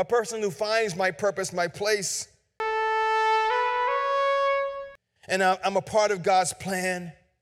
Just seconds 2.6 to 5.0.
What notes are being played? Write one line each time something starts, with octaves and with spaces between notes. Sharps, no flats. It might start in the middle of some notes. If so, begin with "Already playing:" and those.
Already playing: A4
B4
C#5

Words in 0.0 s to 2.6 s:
person who finds my purpose, my place